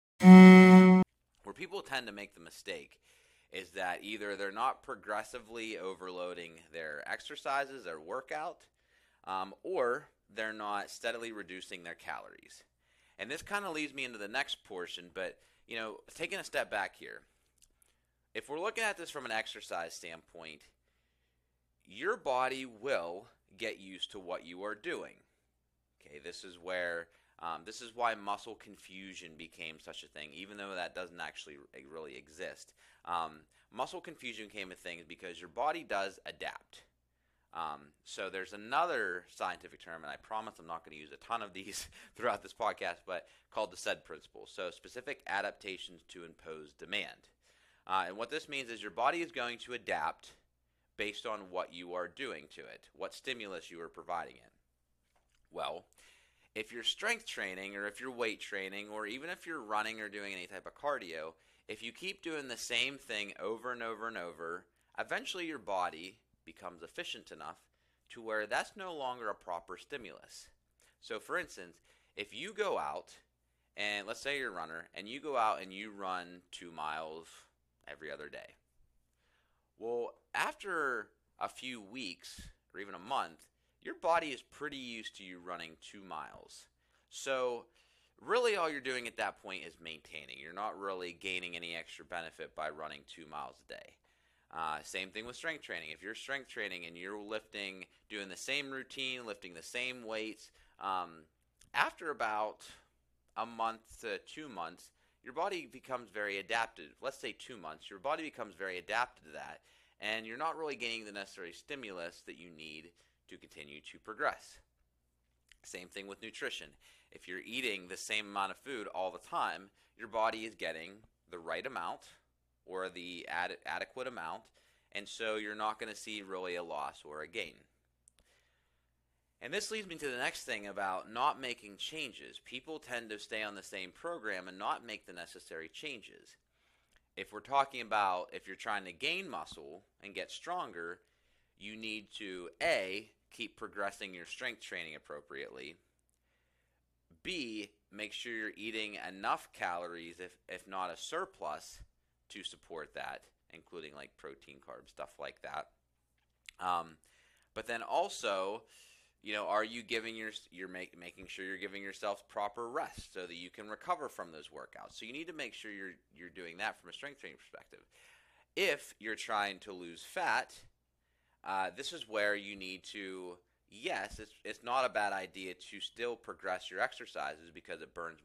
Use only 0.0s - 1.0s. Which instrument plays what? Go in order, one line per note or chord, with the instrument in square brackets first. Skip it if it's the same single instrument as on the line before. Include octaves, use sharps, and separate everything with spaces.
[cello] F#3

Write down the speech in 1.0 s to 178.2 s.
where people tend to make the mistake is that either they're not progressively overloading their exercises, their workout, um, or they're not steadily reducing their calories. And this kind of leads me into the next portion, but you know, taking a step back here if we're looking at this from an exercise standpoint, your body will get used to what you are doing. Okay, this is where um, this is why muscle confusion became such a thing, even though that doesn't actually really exist. Um, muscle confusion came a thing because your body does adapt. Um, so there's another scientific term, and I promise I'm not going to use a ton of these throughout this podcast, but called the SAID principle. So specific adaptations to impose demand. Uh, and what this means is your body is going to adapt based on what you are doing to it, what stimulus you are providing it. Well, if you're strength training or if you're weight training or even if you're running or doing any type of cardio, if you keep doing the same thing over and over and over, eventually your body becomes efficient enough to where that's no longer a proper stimulus. So, for instance, if you go out and let's say you're a runner and you go out and you run two miles every other day. Well, after a few weeks or even a month, your body is pretty used to you running two miles. So, really, all you're doing at that point is maintaining. You're not really gaining any extra benefit by running two miles a day. Uh, same thing with strength training. If you're strength training and you're lifting, doing the same routine, lifting the same weights, um, after about a month to two months, your body becomes very adapted. Let's say two months, your body becomes very adapted to that, and you're not really gaining the necessary stimulus that you need to continue to progress. Same thing with nutrition. If you're eating the same amount of food all the time, your body is getting the right amount or the ad- adequate amount, and so you're not going to see really a loss or a gain. And this leads me to the next thing about not making changes. People tend to stay on the same program and not make the necessary changes. If we're talking about if you're trying to gain muscle and get stronger, you need to A, keep progressing your strength training appropriately. B, make sure you're eating enough calories, if, if not a surplus, to support that, including like protein, carbs, stuff like that. Um, but then also, you know, are you giving your you're make, making sure you're giving yourself proper rest so that you can recover from those workouts. So you need to make sure you're you're doing that from a strength training perspective. If you're trying to lose fat, uh, this is where you need to. Yes, it's, it's not a bad idea to still progress your exercises because it burns